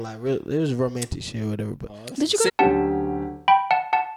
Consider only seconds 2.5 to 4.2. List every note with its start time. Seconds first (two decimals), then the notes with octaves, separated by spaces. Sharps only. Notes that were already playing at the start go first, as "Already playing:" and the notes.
2.59 D2 D3 F#3 C#4 G4 F#5 A5
3.48 G5 B5
3.71 F#5 A5
3.93 F#5 A5